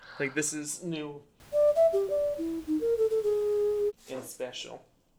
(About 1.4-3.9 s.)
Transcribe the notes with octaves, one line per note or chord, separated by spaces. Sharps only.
D5
E5
G4
D5
E4
D#4
A#4
A4
A4
G#4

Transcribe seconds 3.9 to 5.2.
and special.